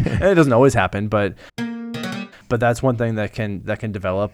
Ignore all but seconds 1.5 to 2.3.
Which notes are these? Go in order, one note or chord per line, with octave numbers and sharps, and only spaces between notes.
A#3
D#3
F#3
G3